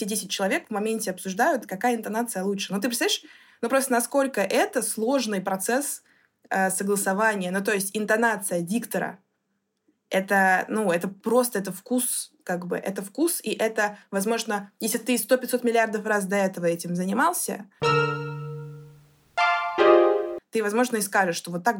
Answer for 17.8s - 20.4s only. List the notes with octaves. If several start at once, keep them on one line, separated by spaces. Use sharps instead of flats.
D3 A#4 E6 F6
F5 A5 C6 D6
F4 G4 G#4 C5 D5 D#5